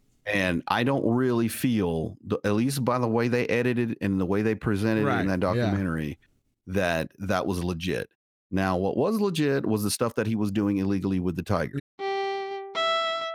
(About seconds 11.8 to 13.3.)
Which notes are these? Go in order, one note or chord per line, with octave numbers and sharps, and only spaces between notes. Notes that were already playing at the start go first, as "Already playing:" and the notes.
G4
E5